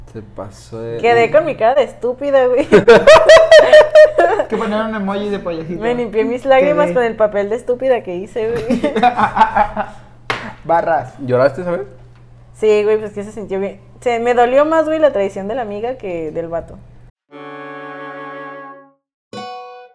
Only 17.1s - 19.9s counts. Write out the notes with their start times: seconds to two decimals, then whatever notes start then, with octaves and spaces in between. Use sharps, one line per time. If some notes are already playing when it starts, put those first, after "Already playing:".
17.31 D3 C#4 F#4
19.33 B4 F#5 C#6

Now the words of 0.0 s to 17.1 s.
Se pasó de... Quedé con mi cara de estúpida, güey. Que poner un emoji de payasito. me limpié mis lágrimas Quedé. con el papel de estúpida que hice, güey. Barras. ¿Lloraste, sabes? Sí, güey, pues que se sintió bien. Se me dolió más, güey, la traición de la amiga que del vato.